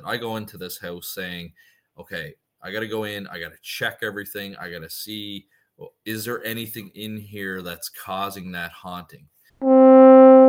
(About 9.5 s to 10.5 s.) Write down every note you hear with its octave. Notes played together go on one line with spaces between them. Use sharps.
C4